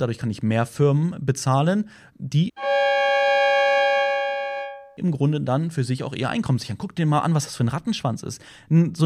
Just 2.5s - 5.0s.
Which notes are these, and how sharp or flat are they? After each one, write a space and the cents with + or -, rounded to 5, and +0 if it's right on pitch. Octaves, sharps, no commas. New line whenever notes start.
C#5 +10 G#5 -45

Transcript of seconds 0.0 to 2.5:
dadurch kann ich mehr Firmen bezahlen, die